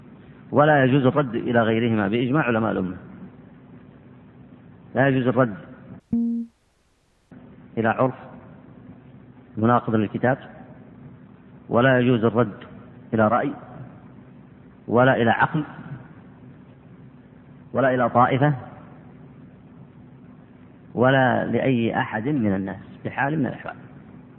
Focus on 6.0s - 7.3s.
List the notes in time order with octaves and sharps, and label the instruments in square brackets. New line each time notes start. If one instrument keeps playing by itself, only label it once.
[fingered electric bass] A#3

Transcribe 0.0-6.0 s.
ولا يجوز الرد إلى غيرهما بإجماع علماء الأمة. لا يجوز الرد